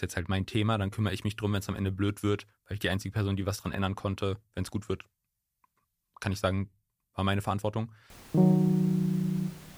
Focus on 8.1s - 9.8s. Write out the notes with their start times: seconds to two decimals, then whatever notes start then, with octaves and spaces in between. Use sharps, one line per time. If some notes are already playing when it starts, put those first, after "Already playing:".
8.34 D#3 F#3